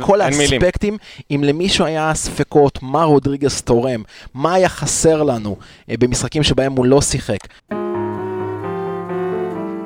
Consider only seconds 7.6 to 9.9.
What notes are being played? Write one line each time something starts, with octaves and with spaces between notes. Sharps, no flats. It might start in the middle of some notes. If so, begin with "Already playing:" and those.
G#3 F4
G#2
G#2 F#4
G#2
F3 G4
F3
F3 F#4
A3
G3 E4